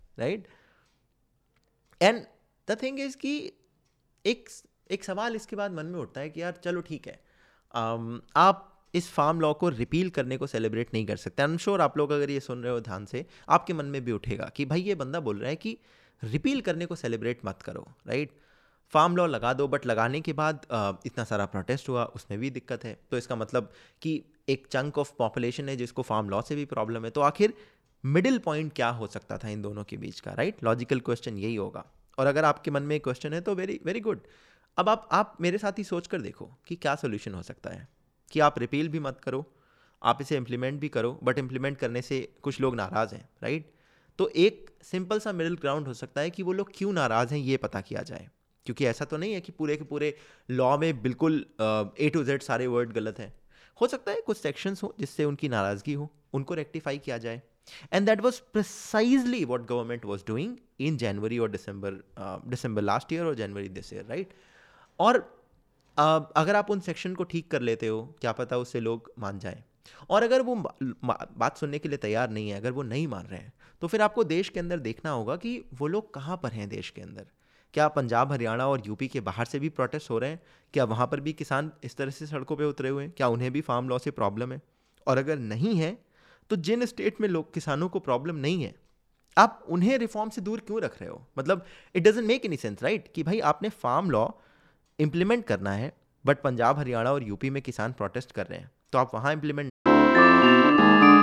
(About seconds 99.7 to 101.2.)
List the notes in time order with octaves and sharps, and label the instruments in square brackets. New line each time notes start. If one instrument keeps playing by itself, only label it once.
[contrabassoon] D2 [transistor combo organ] C4 E4
[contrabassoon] F2 [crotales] D6 A6
[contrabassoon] B2 [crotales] A6 F7
[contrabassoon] D3
[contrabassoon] D#2 [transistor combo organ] G#3
[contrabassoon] D3 [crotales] D#6 D7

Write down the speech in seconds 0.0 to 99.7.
right and the thing is कि एक एक सवाल इसके बाद मन में उठता है कि यार, चलो ठीक है। आप इस फार्म लॉ को रिपील करने को सेलिब्रेट नहीं कर सकते। आई एम श्योर आप लोग अगर ये सुन रहे हो ध्यान से, आपके मन में भी उठेगा कि भाई ये बंदा बोल रहा है कि रिपील करने को सेलिब्रेट मत करो राइट फार्म लॉ लगा दो बट लगाने के बाद इतना सारा प्रोटेस्ट हुआ, उसमें भी दिक्कत है। तो इसका मतलब कि एक चंक ऑफ़ पॉपुलेशन है जिसको फार्म लॉ से भी प्रॉब्लम है। तो आखिर मिडिल पॉइंट क्या हो सकता था इन दोनों के बीच का राइट लॉजिकल क्वेश्चन यही होगा। और अगर आपके मन में क्वेश्चन है तो वेरी वेरी गुड अब आप आप मेरे साथ ही सोच कर देखो कि क्या सोल्यूशन हो सकता है। कि आप रिपील भी मत करो, आप इसे इम्प्लीमेंट भी करो बट इम्प्लीमेंट करने से कुछ लोग नाराज़ हैं राइट तो एक सिंपल सा मिडिल ग्राउंड हो सकता है कि वो लोग क्यों नाराज़ हैं, ये पता किया जाए। क्योंकि ऐसा तो नहीं है कि पूरे के पूरे लॉ में बिल्कुल ए टू जेड सारे वर्ड गलत हैं। हो सकता है कुछ सेक्शंस हो जिससे उनकी नाराज़गी हो, उनको रेक्टिफाई किया जाए। And that was precisely what government was doing in January और दिसंबर दिसंबर लास्ट ईयर और जनवरी दिस ईयर राइट और uh, अगर आप उन सेक्शन को ठीक कर लेते हो क्या पता उससे लोग मान जाएँ। और अगर वो बात सुनने के लिए तैयार नहीं है अगर वो नहीं मान रहे हैं तो फिर आपको देश के अंदर देखना होगा कि वो लोग कहाँ पर हैं देश के अंदर। क्या पंजाब हरियाणा और यूपी के बाहर से भी प्रोटेस्ट हो रहे हैं? क्या वहाँ पर भी किसान इस तरह से सड़कों पर उतरे हुए हैं? क्या उन्हें भी फार्म लॉ से प्रॉब्लम है? और अगर नहीं है तो जिन स्टेट में लोग, किसानों को प्रॉब्लम नहीं है, आप उन्हें रिफॉर्म से दूर क्यों रख रहे हो? मतलब it doesn't make any sense right कि भाई आपने फार्म लॉ इम्प्लीमेंट करना है बट पंजाब, हरियाणा और यूपी में किसान प्रोटेस्ट कर रहे हैं तो आप वहाँ इम्प्लीमेंट